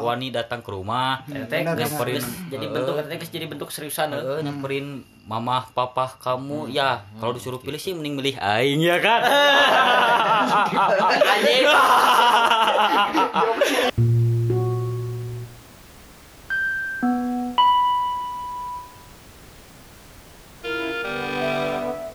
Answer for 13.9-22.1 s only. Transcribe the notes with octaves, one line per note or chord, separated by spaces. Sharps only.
A#2
F#4
G6
B3
B5
C#3 E4 F4 A#4
D3 G3 B3
E5